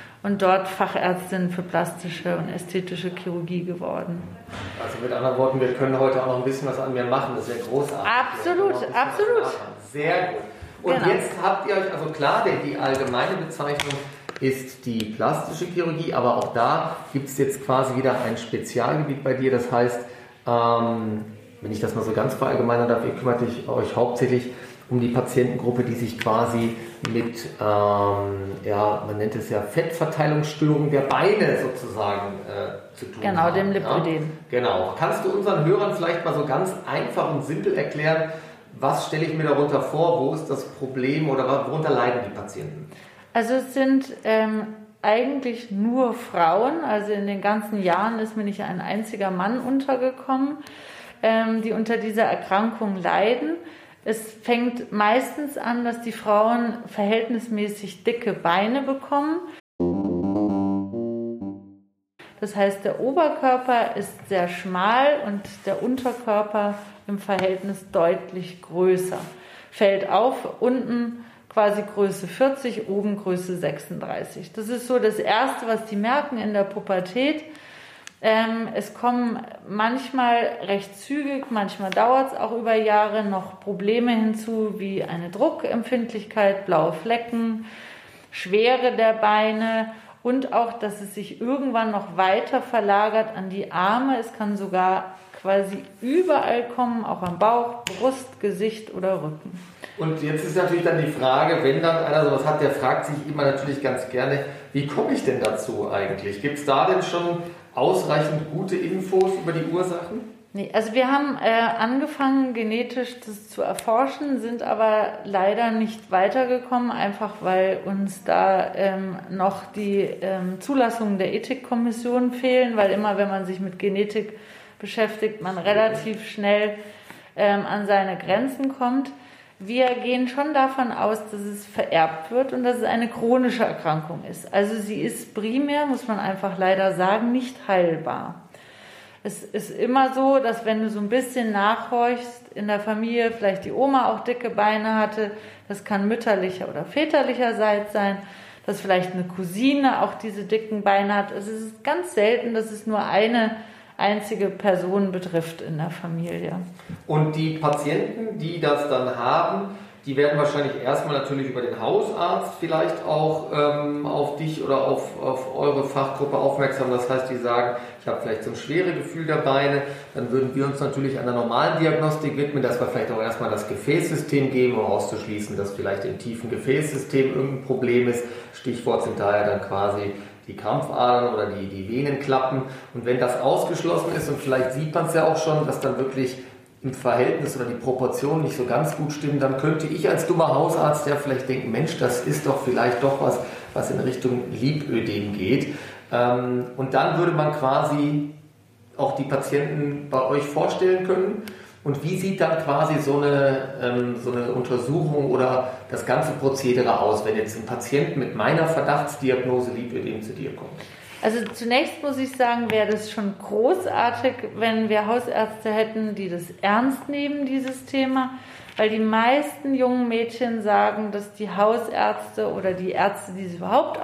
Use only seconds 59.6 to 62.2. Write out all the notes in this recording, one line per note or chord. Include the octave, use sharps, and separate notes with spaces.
F2
G2
G2
F2
G2
G#2
G2
A#2
G2